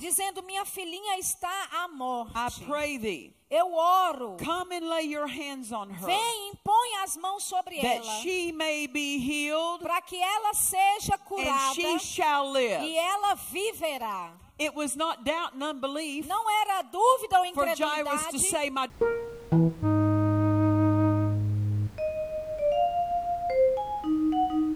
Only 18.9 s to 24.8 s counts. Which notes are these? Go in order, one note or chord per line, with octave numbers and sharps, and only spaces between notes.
A#4
E3
G#2 D#4
D#5
D5
F5
C5
G#5
D#4
F#5
D#4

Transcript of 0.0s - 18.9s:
dizendo: Minha filhinha está à morte. I pray thee, Eu oro. come and lay your hands on her, Vem, impõe as mãos sobre that ela, she may be healed para que ela seja and curada she shall e live. ela viverá. It was not doubt and unbelief Não era dúvida ou incredulidade